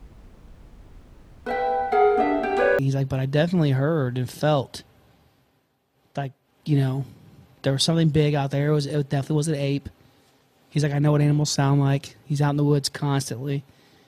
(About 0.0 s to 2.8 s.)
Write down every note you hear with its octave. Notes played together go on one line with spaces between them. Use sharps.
B4 E5 G5
G#4 A#4 F5 F#5
D4 G4 E5
G4
G4 B4 C#5 D5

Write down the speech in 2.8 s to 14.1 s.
He's like, but I definitely heard and felt like you know there was something big out there. It was it definitely was an ape. He's like, I know what animals sound like. He's out in the woods constantly,